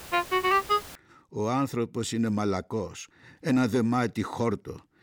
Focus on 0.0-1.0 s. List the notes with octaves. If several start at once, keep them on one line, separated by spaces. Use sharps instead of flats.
F4
F#4
F#4
G4
G#4